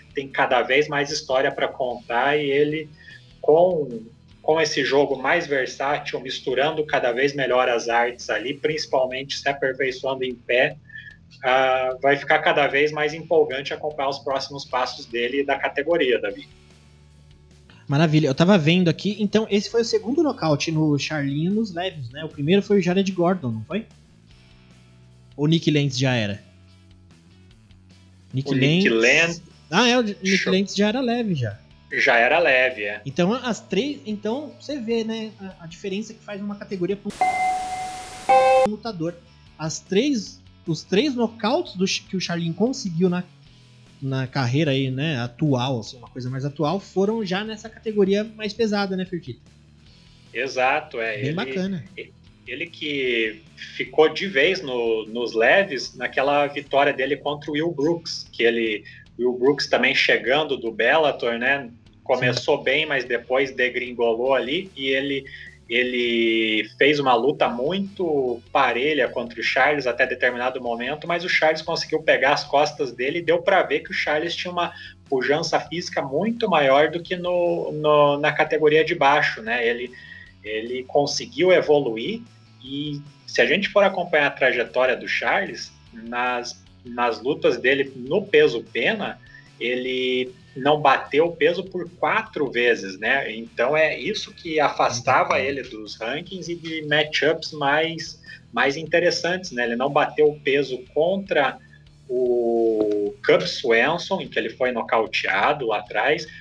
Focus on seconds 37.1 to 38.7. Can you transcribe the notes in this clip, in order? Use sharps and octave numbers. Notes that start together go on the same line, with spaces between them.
F#5
C5 G5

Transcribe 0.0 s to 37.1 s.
tem cada vez mais história para contar e ele com com esse jogo mais versátil, misturando cada vez melhor as artes ali, principalmente se aperfeiçoando em pé, uh, vai ficar cada vez mais empolgante acompanhar os próximos passos dele e da categoria, Davi. Maravilha, eu tava vendo aqui, então esse foi o segundo nocaute no Charlinho nos leves, né? O primeiro foi o Jared Gordon, não foi? Ou Nick Lentz já era? Nick, o Lentz... Nick Lentz... Ah, é, o Nick Show. Lentz já era leve já. Já era leve, é. Então as três, então você vê, né, a, a diferença que faz uma categoria para